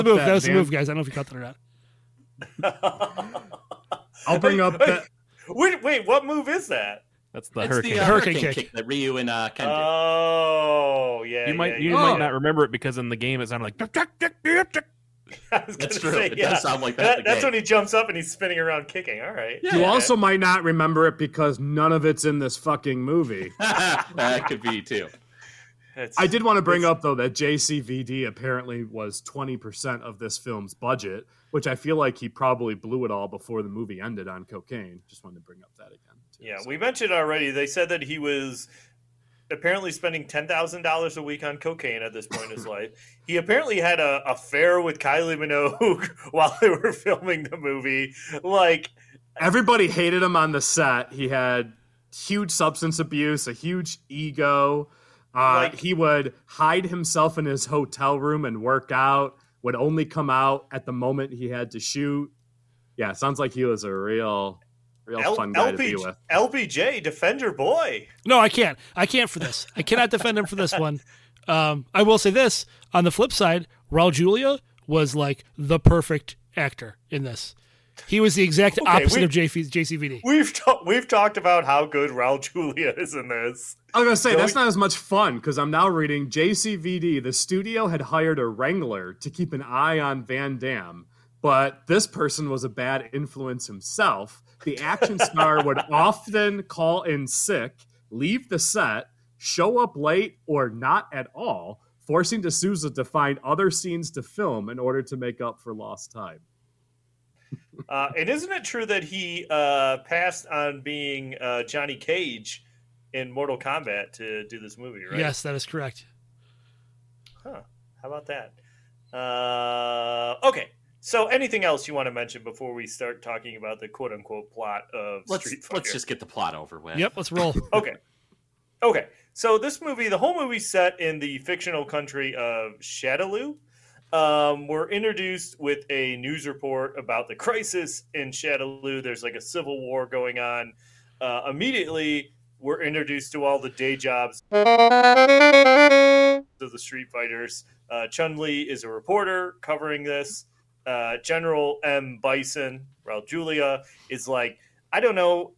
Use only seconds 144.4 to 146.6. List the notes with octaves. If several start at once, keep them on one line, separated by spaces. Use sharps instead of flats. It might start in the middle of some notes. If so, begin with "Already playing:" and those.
G#3
A#3
A#3
B3
B3
C4
C#4
D4
C#4
C4
D4
C#4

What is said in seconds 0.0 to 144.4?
up move. that That was the Van- move, guys. I don't know if you caught that or not. I'll bring up Wait, that. Wait, wait, what move is that? That's the It's hurricane. the uh, Hurricane hurricane, kick. kick. that Ryu and uh, Ken did. Oh, yeah. you might yeah, you yeah. might not remember it because in the game it sounded like I was That's true. say, It yeah. does sound like that in the that's game. when he jumps up and he's spinning around kicking. All right. Yeah. You also might not remember it because none of it's in this fucking movie. that could be too. It's- I did want to bring up though that JCVD apparently was 20% of this film's budget, which I feel like he probably blew it all before the movie ended on cocaine. Just wanted to bring up that again. too. Yeah, So- we mentioned already. They said that he was apparently spending ten thousand dollars a week on cocaine at this point in his life. He apparently had a affair with Kylie Minogue while they were filming the movie. Like, Everybody hated him on the set. He had huge substance abuse, a huge ego. Uh, Like- he would hide himself in his hotel room and work out. Would only come out at the moment he had to shoot. Yeah, sounds like he was a real, real L- fun guy to be LPJ, with. LPJ, defend your boy. No, I can't. I can't for this. I cannot defend him for this one. Um, I will say this: on the flip side, Raul Julia was like the perfect actor in this. He was the exact Okay, opposite of JF- JCVD. We've ta- we've talked about how good Raul Julia is in this. I was gonna say Don't- that's not as much fun because I'm now reading JCVD. The studio had hired a wrangler to keep an eye on Van Damme, but this person was a bad influence himself. The action star would often call in sick, leave the set, show up late, or not at all, forcing de Souza to find other scenes to film in order to make up for lost time. Uh, and isn't it true that he uh, passed on being uh, Johnny Cage in Mortal Kombat to do this movie? Right? Yes, that is correct. Huh. How about that? Uh, okay. So, anything else you want to mention before we start talking about the quote unquote plot of Let's Street Fighter? let's just get the plot over with. Yep, let's roll. okay. Okay. So this movie, the whole movie set in the fictional country of Shadaloo. Um, we're introduced with a news report about the crisis in Shadaloo. There's like a civil war going on. Uh, immediately, we're introduced to all the day jobs